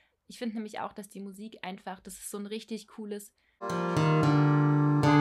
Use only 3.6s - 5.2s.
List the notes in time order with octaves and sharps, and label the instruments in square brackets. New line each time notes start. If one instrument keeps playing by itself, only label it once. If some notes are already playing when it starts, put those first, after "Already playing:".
Already playing: [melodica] G3 A#3 F4
[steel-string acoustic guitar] F3
D#3
D3
[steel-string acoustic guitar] D3 [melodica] D4 G#4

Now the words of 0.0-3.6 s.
Ich finde nämlich auch, dass die Musik einfach, das ist so ein richtig cooles